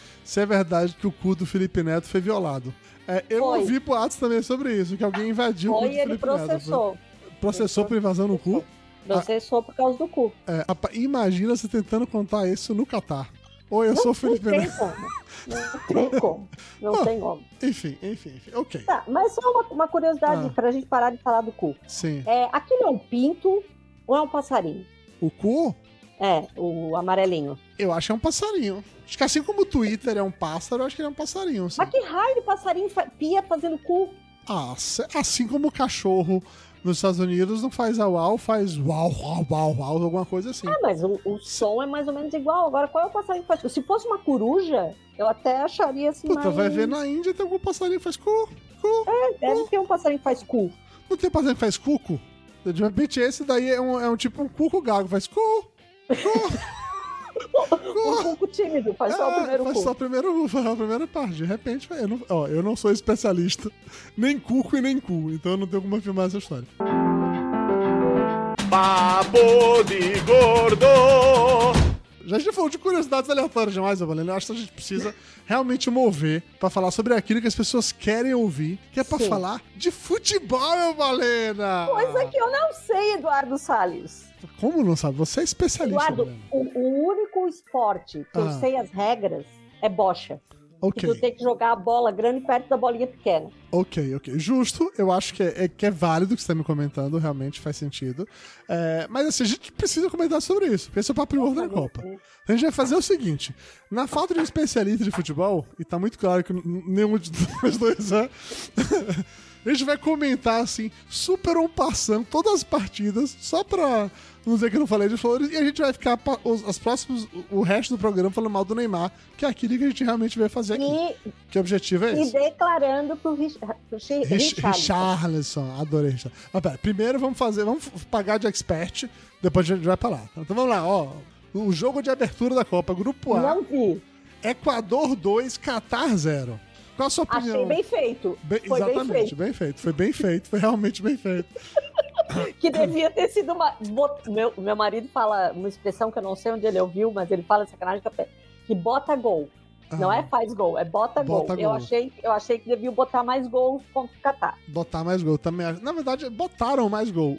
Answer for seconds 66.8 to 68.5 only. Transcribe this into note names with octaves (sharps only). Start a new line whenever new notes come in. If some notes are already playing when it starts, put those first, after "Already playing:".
Already playing: G3 A3
F2
F3
C4
F2
A3
G3
F2
E3
A3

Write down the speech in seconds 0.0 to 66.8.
se é verdade que o cu do Felipe Neto foi violado. É, eu Foi. ouvi boatos também sobre isso, que alguém invadiu o cu Foi do e ele Felipe Neto. processou. Processou por invasão no cu? Processou por causa do cu. É, imagina você tentando contar isso no Catar. Oi, eu sou o Felipe Não Neto. Não tem como. Não Bom. tem como. Enfim, enfim, enfim. Ok. Tá, mas só uma, uma curiosidade Ah. pra gente parar de falar do cu. Sim. É, aquilo é um pinto ou é um passarinho? O cu, É, o amarelinho. eu acho que é um passarinho. Acho que assim como o Twitter é um pássaro, eu acho que ele é um passarinho. sim. Mas que raio de passarinho pia fazendo cu? Ah, assim como o cachorro nos Estados Unidos não faz au au, faz uau, uau, uau, uau, alguma coisa assim. Ah, mas o, o som é mais ou menos igual. Agora, qual é o passarinho que faz cu? Se fosse uma coruja, eu até acharia assim Puta, mais... vai ver na Índia tem algum passarinho que faz cu, cu. Deve ter um passarinho que faz cu. Não tem passarinho que faz cuco? De repente esse daí é um, é um tipo um cuco gago, faz cu. Um cuco tímido, faz só o É, primeiro faz cu. só a primeira, faz a primeira parte. De repente, eu não, ó, eu não sou especialista, nem cuco e nem cu, então eu não tenho como afirmar essa história.